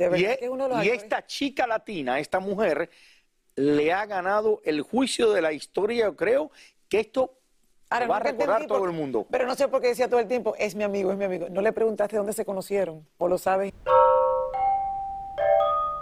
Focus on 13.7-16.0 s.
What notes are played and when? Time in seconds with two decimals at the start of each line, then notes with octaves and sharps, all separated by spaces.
13.86 C5 D5 A#5 C#6 E6
14.54 G5
15.38 D5 E5 G5
15.60 D#6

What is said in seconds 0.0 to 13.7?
verdad Y, que es uno de los y actores- esta chica latina, esta mujer, le ha ganado el juicio de la historia, yo creo que esto Ahora, va a recordar entendí todo el mundo. Pero no sé por qué decía todo el tiempo, es mi amigo, es mi amigo. No le preguntaste dónde se conocieron, o lo sabes